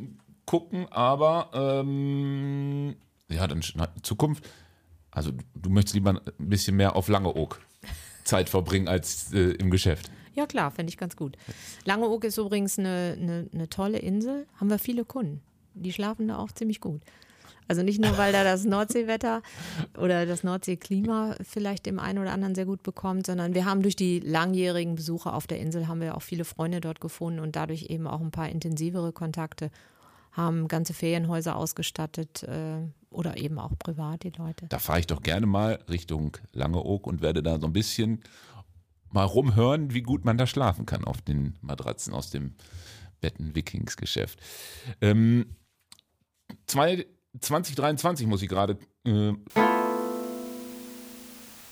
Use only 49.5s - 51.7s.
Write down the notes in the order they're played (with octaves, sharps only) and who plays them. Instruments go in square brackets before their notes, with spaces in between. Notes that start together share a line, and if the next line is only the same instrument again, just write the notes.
[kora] A3 B3 E4 F4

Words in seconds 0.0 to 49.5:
gucken, aber ähm, ja, dann Zukunft. Also du möchtest lieber ein bisschen mehr auf Langeoog Zeit verbringen als äh, im Geschäft. Ja klar, finde ich ganz gut. Langeoog ist übrigens eine, eine, eine tolle Insel, haben wir viele Kunden. Die schlafen da auch ziemlich gut. Also nicht nur, weil da das Nordseewetter oder das Nordseeklima vielleicht dem einen oder anderen sehr gut bekommt, sondern wir haben durch die langjährigen Besuche auf der Insel haben wir auch viele Freunde dort gefunden und dadurch eben auch ein paar intensivere Kontakte haben ganze Ferienhäuser ausgestattet äh, oder eben auch privat die Leute. Da fahre ich doch gerne mal Richtung Langeoog und werde da so ein bisschen mal rumhören, wie gut man da schlafen kann auf den Matratzen aus dem Betten-Wikings-Geschäft. Ähm, 2023 muss ich gerade äh,